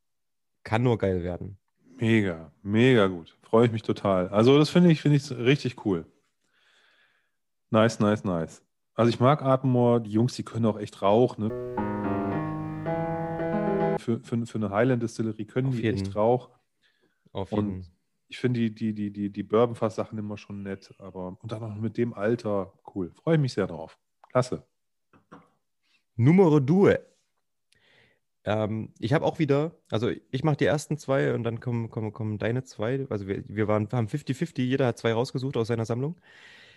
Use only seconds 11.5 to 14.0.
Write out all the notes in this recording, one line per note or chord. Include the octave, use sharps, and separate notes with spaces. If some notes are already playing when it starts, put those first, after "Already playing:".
Already playing: B2
G#2
G2
D#3
E3
E3
G#3
G3
E3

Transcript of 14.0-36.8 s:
Für, für, für eine Highland-Distillerie können Auf die jeden. echt Rauch. Auf Und jeden ich finde die, die, die, die, die Bourbonfass-Sachen immer schon nett, aber und dann noch mit dem Alter, cool. Freue ich mich sehr drauf. Klasse. Numero due. Ähm, ich habe auch wieder, also ich mache die ersten zwei und dann kommen, kommen, kommen deine zwei. Also wir, wir waren, haben 50-50, jeder hat zwei rausgesucht aus seiner Sammlung.